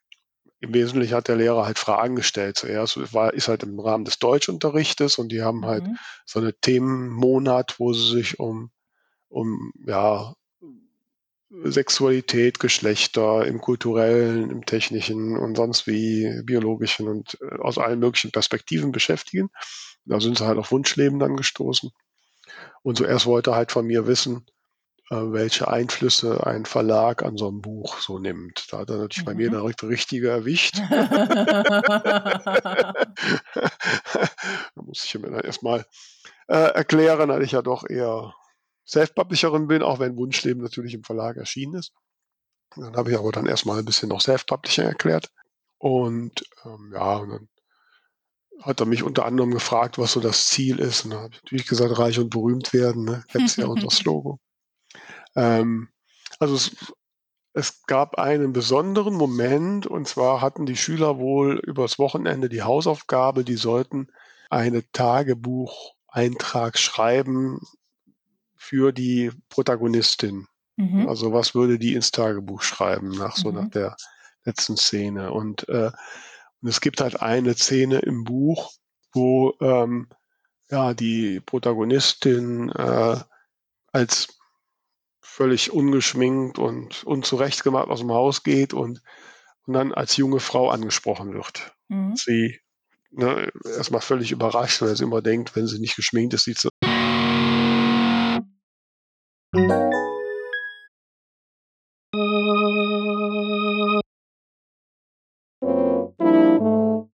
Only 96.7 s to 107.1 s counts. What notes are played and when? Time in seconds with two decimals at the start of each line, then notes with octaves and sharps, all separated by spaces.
96.83 A#3 F#4
99.53 G2 F#3 F#4 B5 A#6
99.68 B3 D#4 A#4 C#5 F5 G5
99.92 G#4 B4 A6
100.53 G#6
102.13 G#3 D#6
105.63 F#2 A#3 C4 F4 B4 C#5
106.20 F3 G3 A#3 D4 E4
106.59 G#2 A3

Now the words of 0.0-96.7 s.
im Wesentlichen hat der Lehrer halt Fragen gestellt. Zuerst war, ist halt im Rahmen des Deutschunterrichtes und die haben halt mhm. so eine Themenmonat, wo sie sich um, um, ja, Sexualität, Geschlechter im kulturellen, im technischen und sonst wie biologischen und äh, aus allen möglichen Perspektiven beschäftigen. Da sind sie halt auf Wunschleben dann gestoßen. Und zuerst wollte er halt von mir wissen, äh, welche Einflüsse ein Verlag an so einem Buch so nimmt. Da hat er natürlich mhm. bei mir mhm. direkt richtige erwischt. da muss ich mir dann erstmal äh, erklären, dass ich ja doch eher Self-Publisherin bin, auch wenn Wunschleben natürlich im Verlag erschienen ist. Dann habe ich aber dann erstmal ein bisschen noch Self-Publishing erklärt. Und ähm, ja, und dann hat er mich unter anderem gefragt, was so das Ziel ist. Und da habe ich natürlich gesagt, reich und berühmt werden. Ne? Kennst ja unser Slogan. Ähm, also es, es gab einen besonderen Moment und zwar hatten die Schüler wohl übers Wochenende die Hausaufgabe, die sollten eine Tagebucheintrag schreiben für die Protagonistin. Mhm. Also was würde die ins Tagebuch schreiben nach so mhm. nach der letzten Szene und, äh, und es gibt halt eine Szene im Buch, wo ähm, ja die Protagonistin äh, als völlig ungeschminkt und unzurechtgemacht aus dem Haus geht und, und dann als junge Frau angesprochen wird. Mhm. Sie ne, erstmal völlig überrascht, weil sie immer denkt, wenn sie nicht geschminkt ist, sieht sie